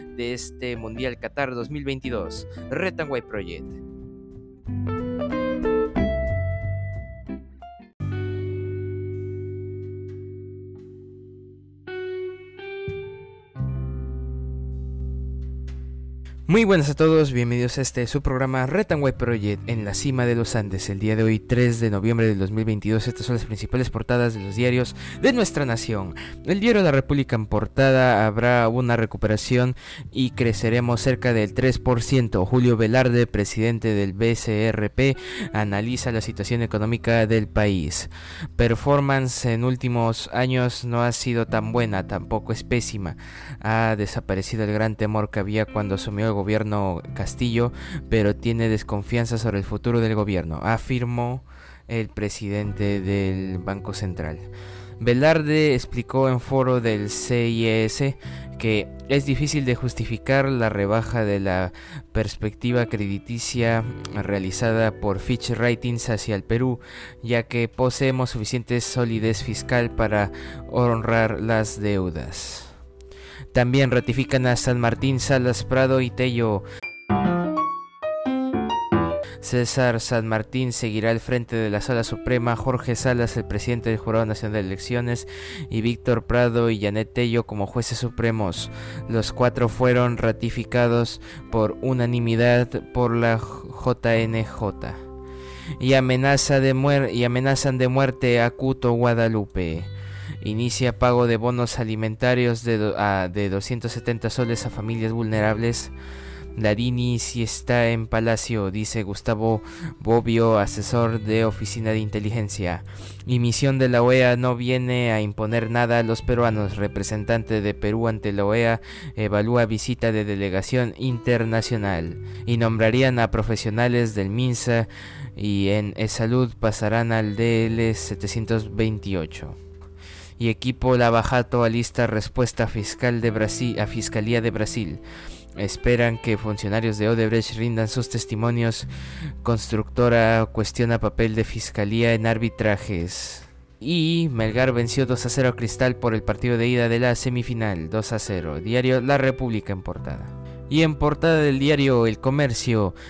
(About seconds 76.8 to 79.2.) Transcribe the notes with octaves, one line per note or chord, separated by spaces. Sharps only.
D7
C2
F3
D#4
C#6
D#5
C4
D2
A#5
E2
D5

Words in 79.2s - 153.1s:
César San Martín seguirá al frente de la Sala Suprema, Jorge Salas, el presidente del Jurado Nacional de Elecciones, y Víctor Prado y Janet Tello como jueces supremos. Los cuatro fueron ratificados por unanimidad por la JNJ. Y, amenaza de y amenazan de muerte a Cuto Guadalupe. Inicia pago de bonos alimentarios de, de 270 soles a familias vulnerables. Ladini si está en Palacio, dice Gustavo Bobbio, asesor de Oficina de Inteligencia. Y misión de la OEA no viene a imponer nada a los peruanos. Representante de Perú ante la OEA evalúa visita de delegación internacional. Y nombrarían a profesionales del MINSA y en salud pasarán al DL 728 y equipo Lavajato alista respuesta fiscal de Brasil, a Fiscalía de Brasil. Esperan que funcionarios de Odebrecht rindan sus testimonios. Constructora cuestiona papel de fiscalía en arbitrajes. Y Melgar venció 2 a 0 a Cristal por el partido de ida de la semifinal 2 a 0. Diario La República en portada. Y en portada del diario El Comercio